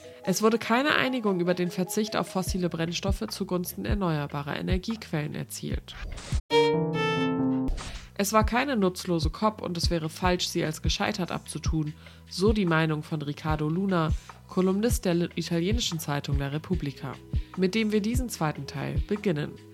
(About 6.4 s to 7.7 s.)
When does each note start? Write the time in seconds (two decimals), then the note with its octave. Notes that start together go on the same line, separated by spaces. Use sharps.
6.50 D3 D4 A#4
6.73 E3 E4
6.95 C3 C4 A4
7.17 C3 C4
7.39 C3 C4